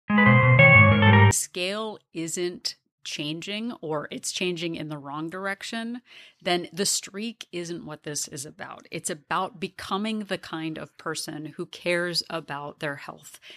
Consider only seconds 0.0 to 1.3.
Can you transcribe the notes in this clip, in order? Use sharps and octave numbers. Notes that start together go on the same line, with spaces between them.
G#3
B4
B2 C5
B2
D#3 C#5
G#2
G#2 A#4
A4
G3
A#4